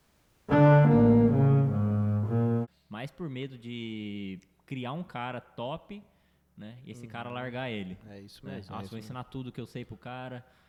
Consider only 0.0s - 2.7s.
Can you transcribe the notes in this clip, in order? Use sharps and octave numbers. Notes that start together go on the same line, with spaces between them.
D3 D4
A1 A#3
C#3
G#2
A#2